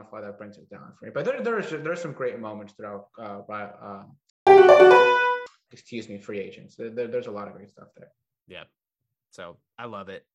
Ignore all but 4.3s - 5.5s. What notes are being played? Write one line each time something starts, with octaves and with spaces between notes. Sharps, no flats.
G4
F#4
D5
F#4
B4